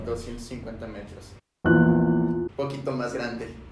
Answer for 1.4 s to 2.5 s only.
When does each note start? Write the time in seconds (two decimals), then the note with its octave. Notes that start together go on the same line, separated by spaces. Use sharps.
1.64 A#1 E2 A#2 F#6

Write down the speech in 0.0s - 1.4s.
Sí, 250 metros.